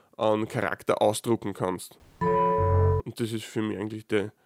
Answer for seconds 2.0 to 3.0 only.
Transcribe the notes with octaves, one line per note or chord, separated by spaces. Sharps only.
F3 A4 C#5 B5
F#1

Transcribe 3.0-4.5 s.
Und das ist für mich eigentlich die